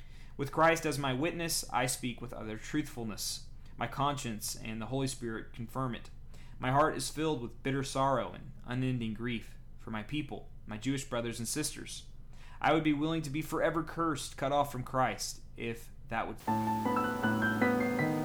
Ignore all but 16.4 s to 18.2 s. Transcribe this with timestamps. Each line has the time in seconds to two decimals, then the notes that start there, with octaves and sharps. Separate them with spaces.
16.47 A2 A5
16.67 A5
16.85 B3 B5
16.96 E6
17.04 F#6
17.23 A2 F#6
17.42 G6
17.61 B3 B6
17.80 C7
17.99 D#3 B6